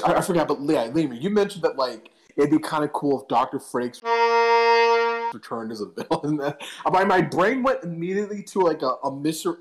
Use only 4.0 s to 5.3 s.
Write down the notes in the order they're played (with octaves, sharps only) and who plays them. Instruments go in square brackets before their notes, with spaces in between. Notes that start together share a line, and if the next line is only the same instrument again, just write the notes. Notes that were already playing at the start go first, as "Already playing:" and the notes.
[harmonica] A#3 [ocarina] A#5